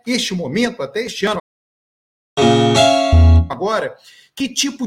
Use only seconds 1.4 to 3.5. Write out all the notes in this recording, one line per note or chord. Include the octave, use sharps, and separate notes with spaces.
A#2 C#3
C#4 E5 F5
E2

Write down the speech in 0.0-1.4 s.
este momento, até este ano